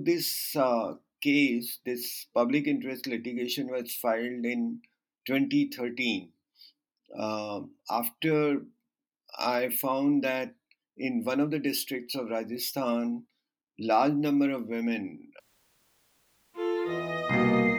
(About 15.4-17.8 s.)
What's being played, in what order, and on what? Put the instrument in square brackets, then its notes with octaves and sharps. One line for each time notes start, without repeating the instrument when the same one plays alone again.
[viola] F4 A4
[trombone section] E2 E3 [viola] D#5
[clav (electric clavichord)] C2 B2 [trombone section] A#3 [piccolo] C7